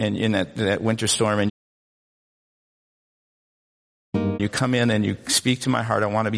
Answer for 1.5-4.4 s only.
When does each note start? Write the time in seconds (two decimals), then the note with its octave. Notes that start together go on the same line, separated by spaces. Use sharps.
4.14 G2 G#3 A#3 D#4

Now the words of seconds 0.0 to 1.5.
and in that, that winter storm and